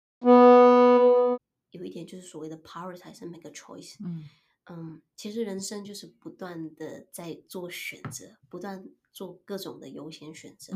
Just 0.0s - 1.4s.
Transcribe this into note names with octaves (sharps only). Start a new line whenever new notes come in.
B3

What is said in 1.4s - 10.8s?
有一点，就是所谓的 prioritize make a choice。嗯。嗯，其实人生就是不断的在做选择，不断做各种的优先选择。